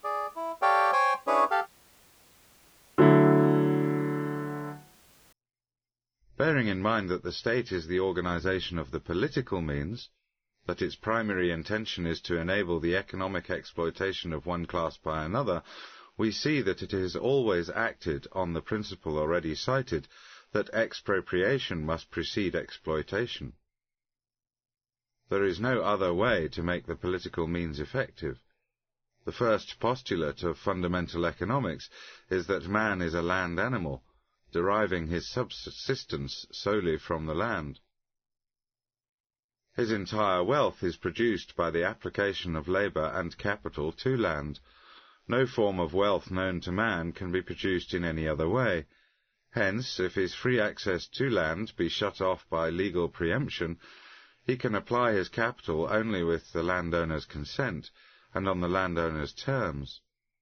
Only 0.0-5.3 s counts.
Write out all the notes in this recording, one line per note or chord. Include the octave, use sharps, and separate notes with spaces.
G#4 D5
E4
G4 A4 C#5 D5 F5 G5
C5 C#5 G5 G#5
C#4 D4 E4 G#4 B4 C#5
G4 A4 F5
D3 F#3 A3 E4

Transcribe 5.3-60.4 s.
Bearing in mind that the state is the organization of the political means, that its primary intention is to enable the economic exploitation of one class by another, we see that it has always acted on the principle already cited that expropriation must precede exploitation. There is no other way to make the political means effective. The first postulate of fundamental economics is that man is a land animal, deriving his subsistence solely from the land. His entire wealth is produced by the application of labour and capital to land. No form of wealth known to man can be produced in any other way. Hence, if his free access to land be shut off by legal preemption, he can apply his capital only with the landowner's consent, and on the landowner's terms.